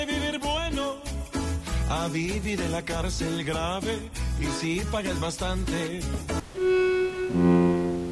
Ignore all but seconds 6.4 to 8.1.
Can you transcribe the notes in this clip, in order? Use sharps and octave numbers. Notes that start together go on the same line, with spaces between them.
F#4
F2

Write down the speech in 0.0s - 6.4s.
vivir bueno a vivir en la cárcel grave y si pagas bastante